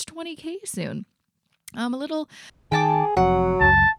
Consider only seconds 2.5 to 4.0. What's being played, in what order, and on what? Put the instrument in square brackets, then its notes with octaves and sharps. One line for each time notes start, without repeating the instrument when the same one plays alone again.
[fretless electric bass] D#3 [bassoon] G#4 [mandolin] G5 A5 D6
[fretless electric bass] F1 F2 [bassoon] F#3 [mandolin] F#5
[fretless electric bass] C#2 F#2 [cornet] A5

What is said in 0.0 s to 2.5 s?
20K soon. Um, a little